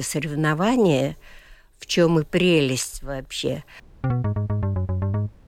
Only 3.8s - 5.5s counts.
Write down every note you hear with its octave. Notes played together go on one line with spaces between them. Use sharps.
C3
B2
G#2
G#2
G#2
G2
F#2
F#2
G2
G#2